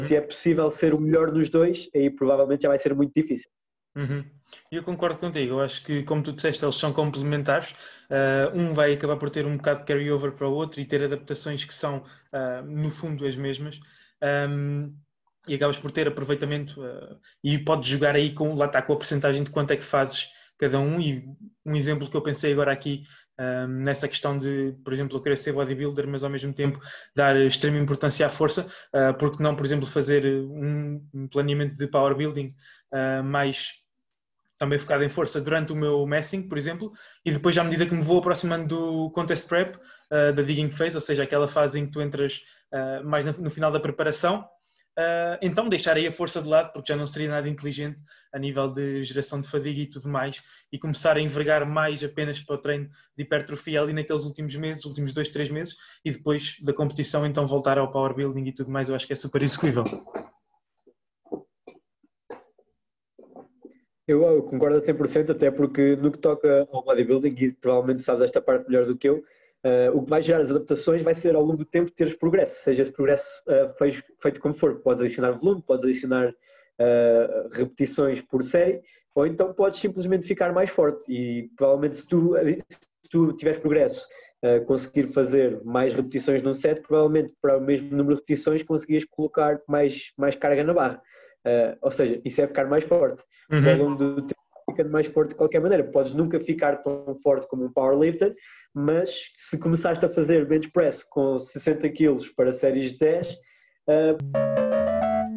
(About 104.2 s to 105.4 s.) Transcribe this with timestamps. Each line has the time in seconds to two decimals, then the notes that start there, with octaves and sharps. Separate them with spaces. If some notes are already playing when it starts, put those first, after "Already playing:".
Already playing: C#3
104.34 A3 C#5 D#5
104.57 A3 C5 D5
104.72 C#5 D#5
104.79 E2
104.87 D5 E5
105.02 A3 E5 F#5